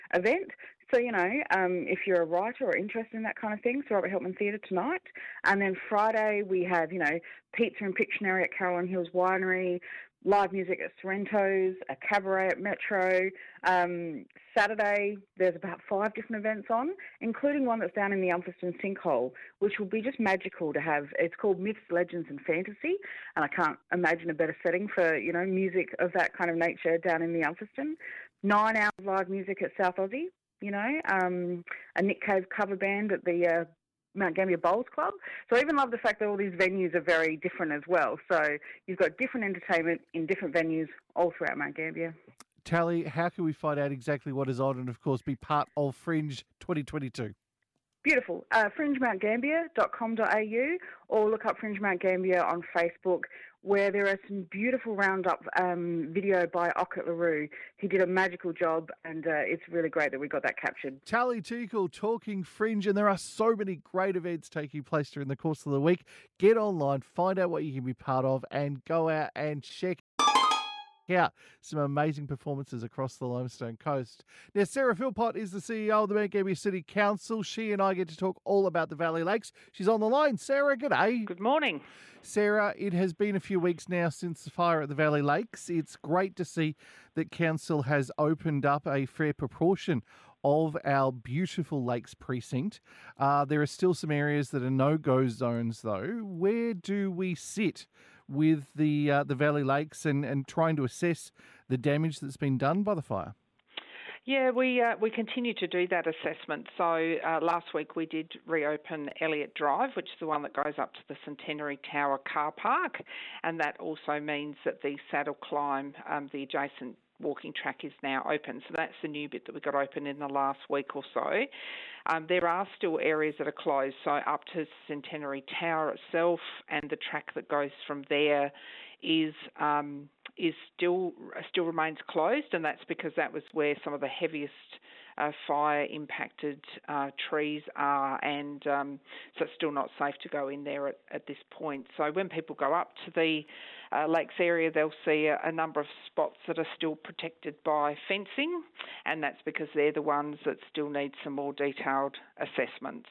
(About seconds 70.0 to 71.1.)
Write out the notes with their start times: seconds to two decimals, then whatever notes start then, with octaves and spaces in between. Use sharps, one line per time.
70.19 D6
70.27 G#5
70.35 C6
70.43 D#6
70.51 G#5